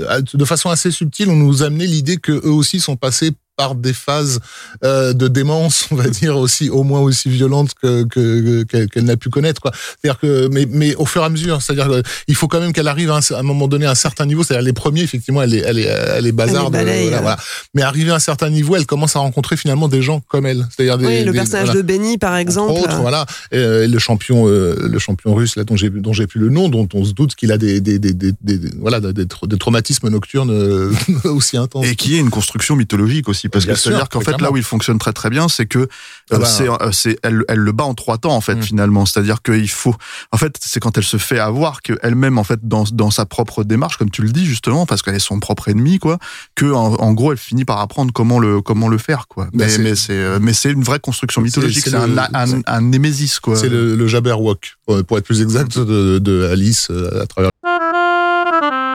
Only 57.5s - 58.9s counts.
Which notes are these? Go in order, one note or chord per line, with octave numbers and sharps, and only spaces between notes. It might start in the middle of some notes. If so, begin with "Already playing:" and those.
F4
E4
F4
F4
E4
D4
C4